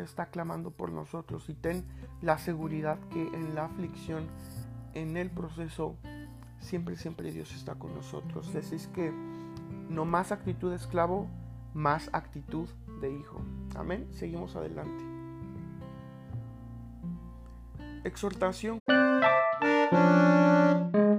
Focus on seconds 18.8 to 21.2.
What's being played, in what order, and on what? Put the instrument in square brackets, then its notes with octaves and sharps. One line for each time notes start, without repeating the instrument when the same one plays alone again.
[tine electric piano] C4 D5 F#6 [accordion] C5
[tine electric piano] E5 A5 D6
[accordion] D4 A#4 [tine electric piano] A5
[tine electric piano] F3 [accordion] C#4 D4
[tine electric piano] G#3